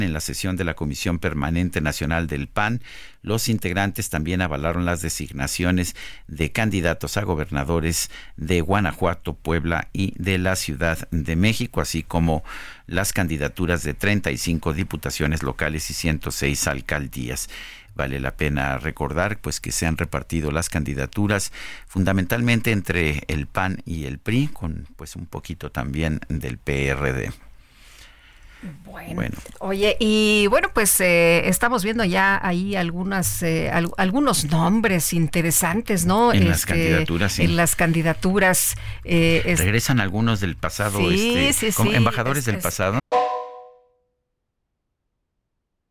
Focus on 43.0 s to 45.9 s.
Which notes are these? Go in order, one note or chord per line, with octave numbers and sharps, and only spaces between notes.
B4 D#5 F#5 B5 C6